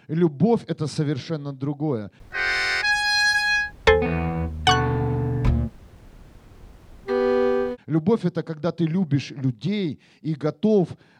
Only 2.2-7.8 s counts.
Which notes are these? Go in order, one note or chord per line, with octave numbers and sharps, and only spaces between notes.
F4 G4 A4 C5 D#5 F#5
G#5
D#2 A4 C5 G#5
E2 B3
B2 D3 A4 F#5 C#6 F#6
D2 A#2
B3 G4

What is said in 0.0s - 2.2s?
Любовь– это совершенно другое.